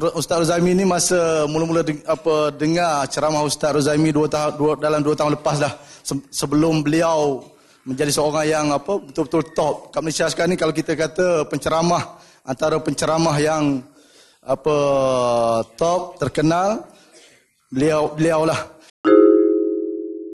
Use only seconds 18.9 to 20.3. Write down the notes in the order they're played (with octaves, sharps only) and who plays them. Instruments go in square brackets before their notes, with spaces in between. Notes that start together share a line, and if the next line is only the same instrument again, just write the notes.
[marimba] D#4 E4 F#4 G#4 C5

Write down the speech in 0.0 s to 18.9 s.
Ustaz Rozaimi ni masa mula-mula apa dengar ceramah Ustaz Rozaimi dua tahun dua, dalam dua tahun lepas dah sebelum beliau menjadi seorang yang apa betul-betul top kat Malaysia sekarang ni kalau kita kata penceramah antara penceramah yang apa top terkenal beliau beliau lah.